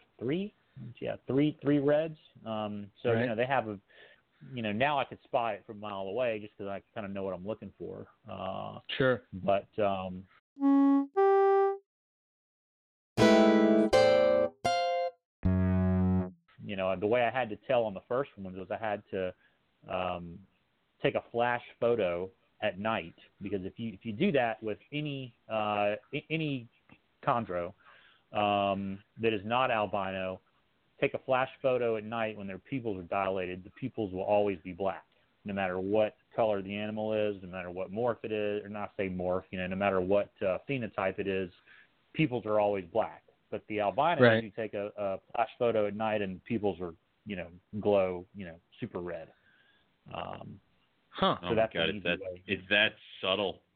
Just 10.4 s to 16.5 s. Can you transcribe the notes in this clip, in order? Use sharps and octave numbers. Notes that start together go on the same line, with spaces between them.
C#4
G4
D#3 G#3 A3 E4 G4 B4
E2 A2 A4 C5 D5 G5
C5 F5
F#2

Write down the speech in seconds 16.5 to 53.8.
you know, the way I had to tell on the first ones was I had to um, take a flash photo at night because if you if you do that with any uh, any chondro um, that is not albino, take a flash photo at night when their pupils are dilated. The pupils will always be black, no matter what color the animal is, no matter what morph it is, or not say morph, you know, no matter what uh, phenotype it is, pupils are always black. But the albinos, Right. you take a, a flash photo at night and pupils are, you know, glow, you know, super red. Um, Huh. Oh so my that's God, an it's easy that way. it's that subtle.